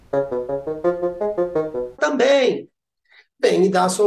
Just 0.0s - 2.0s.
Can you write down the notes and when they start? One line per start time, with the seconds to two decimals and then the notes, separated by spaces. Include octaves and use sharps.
0.13 C#3
0.31 B2
0.48 C#3
0.67 D#3
0.84 F3
1.02 F3
1.21 G#3
1.38 F3
1.55 D#3
1.74 B2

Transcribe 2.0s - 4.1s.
também. Vem e dá a sua